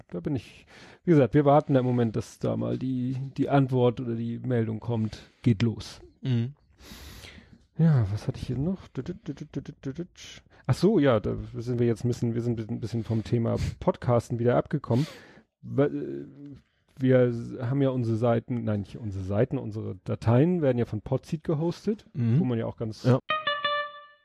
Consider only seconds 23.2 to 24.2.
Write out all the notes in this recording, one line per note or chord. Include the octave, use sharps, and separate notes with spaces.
D#5
D5
D5